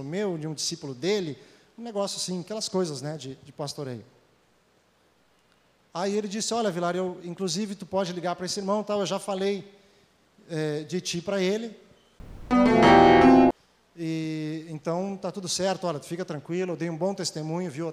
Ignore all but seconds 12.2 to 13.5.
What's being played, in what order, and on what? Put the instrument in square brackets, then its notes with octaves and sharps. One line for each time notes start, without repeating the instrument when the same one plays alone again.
[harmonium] G3 [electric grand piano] B3
[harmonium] B2 E3 F3 [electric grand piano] A3
[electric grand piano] E2 G4
C4